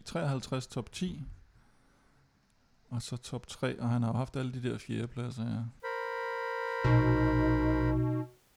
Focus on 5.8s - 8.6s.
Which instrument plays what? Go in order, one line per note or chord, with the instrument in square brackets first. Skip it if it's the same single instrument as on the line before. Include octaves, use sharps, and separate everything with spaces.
[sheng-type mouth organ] A#4 C5 B5
[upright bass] A#1 [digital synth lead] B2 [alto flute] D#4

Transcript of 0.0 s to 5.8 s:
53 top 10. Og så top 3, og han har jo haft alle de der fjerdepladser, ja.